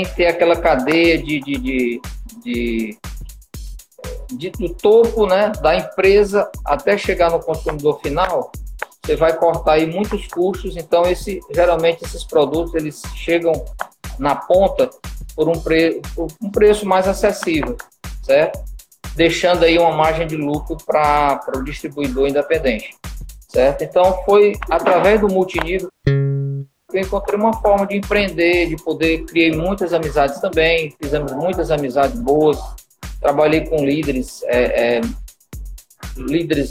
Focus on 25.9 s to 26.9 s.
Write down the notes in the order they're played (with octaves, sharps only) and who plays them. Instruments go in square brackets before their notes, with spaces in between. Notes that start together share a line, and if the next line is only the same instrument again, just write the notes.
[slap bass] C#3